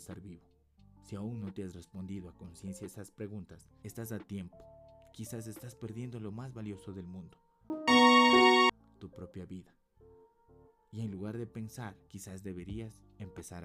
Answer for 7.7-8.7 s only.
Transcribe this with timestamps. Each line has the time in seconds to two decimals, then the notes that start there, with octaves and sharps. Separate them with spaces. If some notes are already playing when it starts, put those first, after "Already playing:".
Already playing: D#4
7.88 B3 A#5 C#6
8.33 F#4